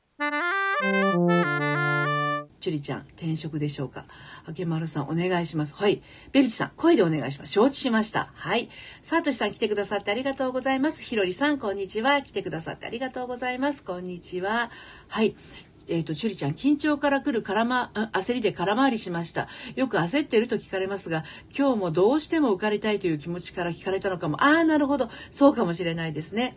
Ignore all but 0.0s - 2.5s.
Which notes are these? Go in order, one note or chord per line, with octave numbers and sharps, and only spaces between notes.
D4
D4
F4
G4
D5
G3 C5
C5
D5
F3
A4
D3 F4
D4
F4
D5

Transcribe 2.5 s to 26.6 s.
チュリちゃん、転職でしょうか。あけまるさん、お願いします。はい。ベビチさん、声でお願いします。承知しました。はい。さとしさん、来てくださってありがとうございます。ひろりさん、こんにちは。来てくださってありがとうございます。こんにちは。はい。えっ、ー、と、チュリちゃん、緊張から来る空ま、焦りで空回りしました。よく焦ってると聞かれますが、今日もどうしても受かりたいという気持ちから聞かれたのかも。ああ、なるほど。そうかもしれないですね。